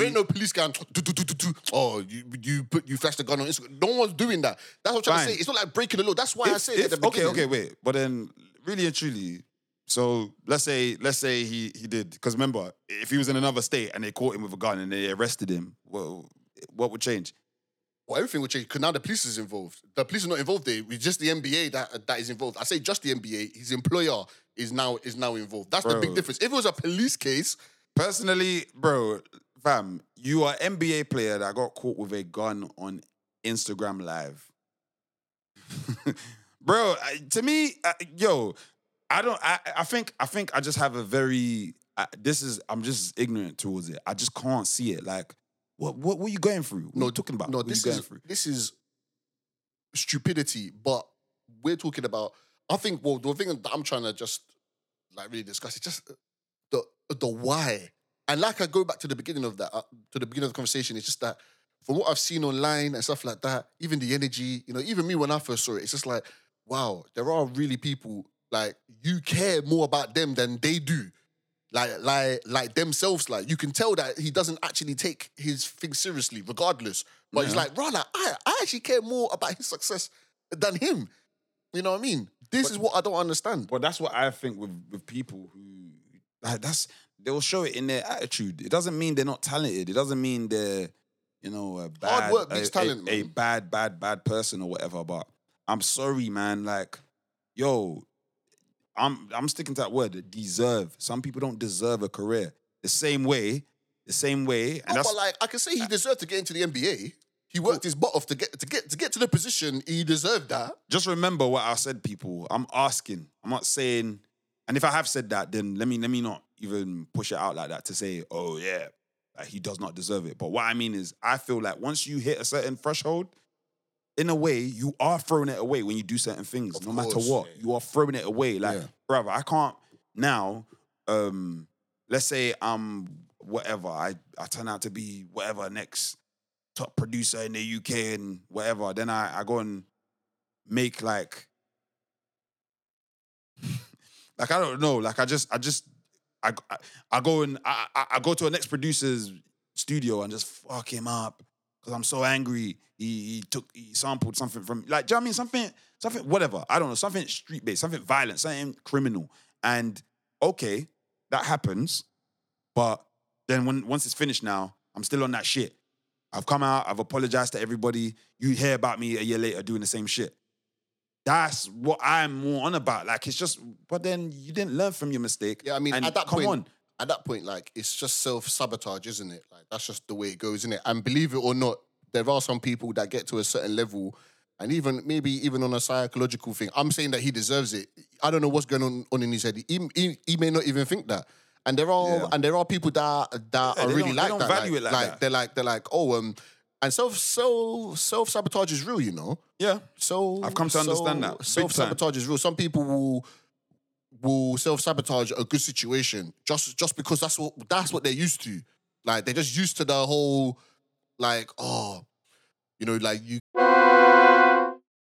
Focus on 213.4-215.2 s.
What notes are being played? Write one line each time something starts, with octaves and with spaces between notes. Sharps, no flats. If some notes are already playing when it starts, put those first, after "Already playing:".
B3 C4 F4 F#4 B4 C5